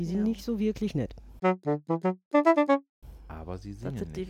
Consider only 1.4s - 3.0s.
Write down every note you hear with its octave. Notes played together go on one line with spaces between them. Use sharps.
F#3
D3
E3
F#3
D4
E4
D4
C#4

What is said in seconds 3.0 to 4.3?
Aber sie das singen sind die nicht.